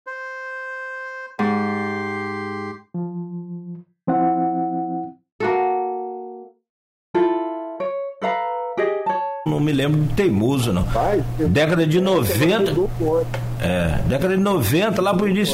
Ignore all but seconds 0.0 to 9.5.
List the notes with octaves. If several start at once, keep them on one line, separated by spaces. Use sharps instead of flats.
C5
G#2 G4 C6
F3
F3 C4 E4 F#5
A#3 F#4 A4
E4 F4 A4
C#5
A4 B4 F5 A#5
G4 G#4 D#5
C#5 A5